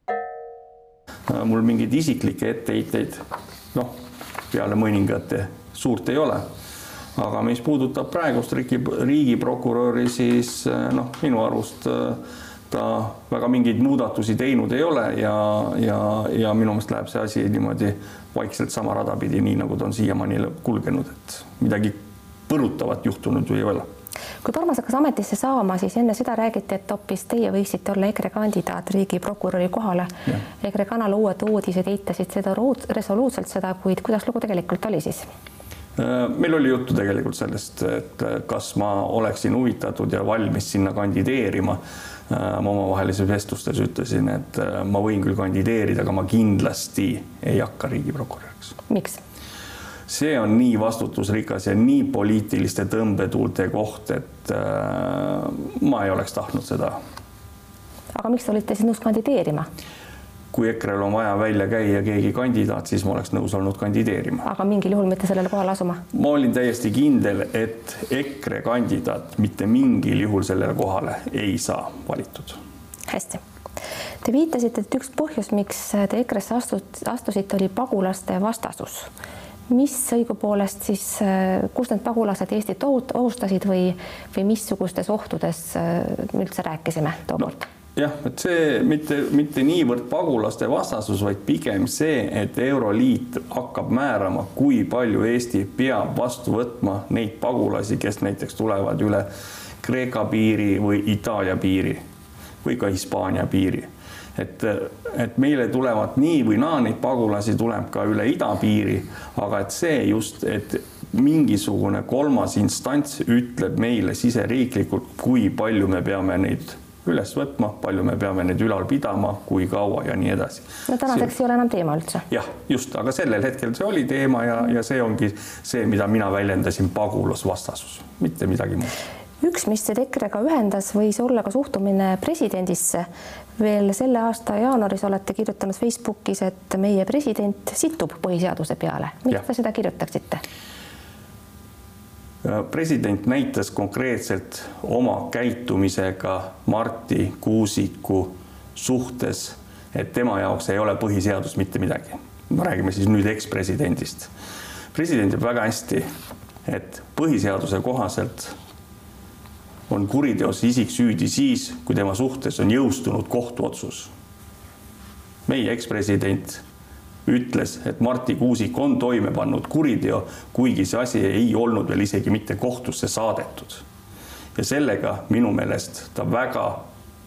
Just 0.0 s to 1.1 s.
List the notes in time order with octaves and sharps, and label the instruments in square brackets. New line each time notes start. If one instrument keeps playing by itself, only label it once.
[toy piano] A#4 C#5 D#5 F5 F#5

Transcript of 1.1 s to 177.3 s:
mul mingeid isiklikke etteheiteid noh, peale mõningate suurt ei ole. aga mis puudutab praegust riigi, riigiprokuröri, siis äh, noh, minu arust äh, ta väga mingeid muudatusi teinud ei ole ja, ja, ja minu meelest läheb see asi niimoodi vaikselt sama rada pidi, nii nagu ta on siiamaani kulgenud, et midagi põrutavat juhtunud ju ei ole kui Toomas hakkas ametisse saama, siis enne seda räägiti, et hoopis teie võiksite olla EKRE kandidaat riigiprokuröri kohale. EKRE kanali uued uudised eitasid seda resoluutselt seda, kuid kuidas lugu tegelikult oli siis? Äh, meil oli juttu tegelikult sellest, et kas ma oleksin huvitatud ja valmis sinna kandideerima. Äh, ma omavahelises vestlustes ütlesin, et äh, ma võin küll kandideerida, aga ma kindlasti ei hakka riigiprokuröriks. miks? See on nii vastutusrikas ja nii poliitiliste tõmbetuulte koht, et äh, ma ei oleks tahtnud seda. aga miks te olite siis nõus kandideerima? kui EKRE-l on vaja välja käia keegi kandidaat, siis ma oleks nõus olnud kandideerima. aga mingil juhul mitte sellele kohale asuma? ma olin täiesti kindel, et EKRE kandidaat mitte mingil juhul sellele kohale ei saa valitud. hästi. Te viitasite, et üks põhjus, miks te EKRE-sse astud, astusite, oli pagulaste vastasus mis õigupoolest siis, äh, kus need pagulased Eestit ohustasid või, või missugustes ohtudes äh, me üldse rääkisime tookord no.? jah, et see mitte, mitte niivõrd pagulaste vastasus, vaid pigem see, et Euroliit hakkab määrama, kui palju Eesti peab vastu võtma neid pagulasi, kes näiteks tulevad üle Kreeka piiri või Itaalia piiri või ka Hispaania piiri et, et meile tulevad nii või naa neid pagulasi tuleb ka üle idapiiri, aga et see just, et mingisugune kolmas instants ütleb meile siseriiklikult, kui palju me peame neid üles võtma, palju me peame neid ülal pidama, kui kaua ja nii edasi. no tänaseks see... ei ole enam teema üldse. jah, just, aga sellel hetkel see oli teema ja, ja see ongi see, mida mina väljendasin, pagulasvastasus, mitte midagi muud üks, mis teid EKRE-ga ühendas, võis olla ka suhtumine presidendisse. Veel selle aasta jaanuaris olete kirjutanud Facebookis, et meie president situb põhiseaduse peale. miks te seda kirjutaksite? president näitas konkreetselt oma käitumisega Marti Kuusiku suhtes, et tema jaoks ei ole põhiseadus mitte midagi. me räägime siis nüüd ekspresidendist. president teab väga hästi, et põhiseaduse kohaselt on kuriteos isik süüdi siis, kui tema suhtes on jõustunud kohtuotsus. meie ekspresident ütles, et Marti Kuusik on toime pannud kuriteo, kuigi see asi ei olnud veel isegi mitte kohtusse saadetud. ja sellega minu meelest ta väga